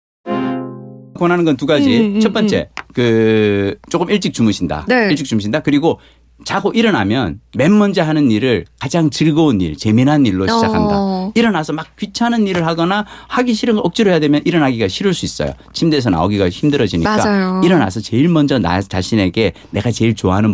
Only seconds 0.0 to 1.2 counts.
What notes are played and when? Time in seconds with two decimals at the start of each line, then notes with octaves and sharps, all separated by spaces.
0.27 C3 G#3 C4 F4